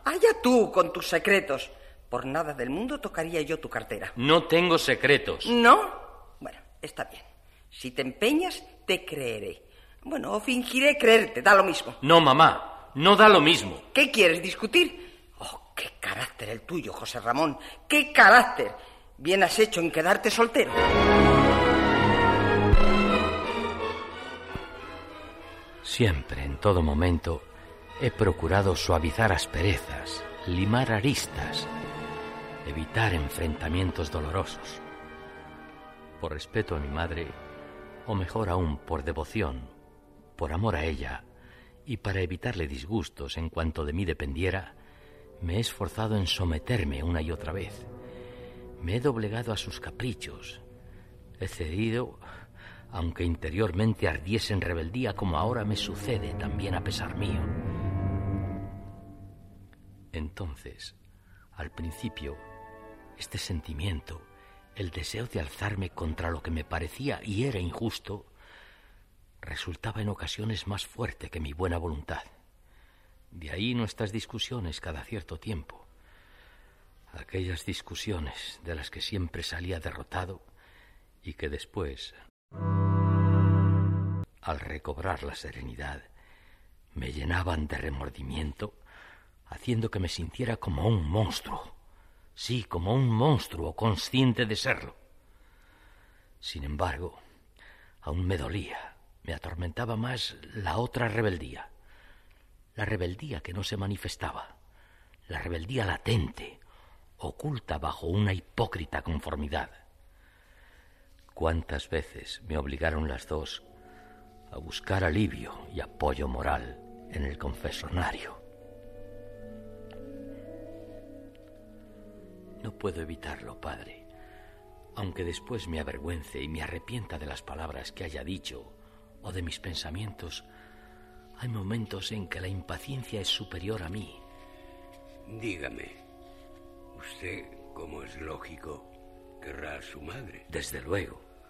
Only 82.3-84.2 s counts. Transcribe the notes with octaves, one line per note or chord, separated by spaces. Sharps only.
G2 E3